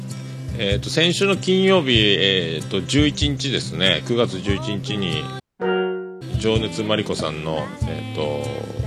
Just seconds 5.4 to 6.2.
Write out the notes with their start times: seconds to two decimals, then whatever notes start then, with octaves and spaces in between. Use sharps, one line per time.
5.61 F#3 A#4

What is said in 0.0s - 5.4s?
えー、と先週の金曜日、えー、と11日ですね。9月11日に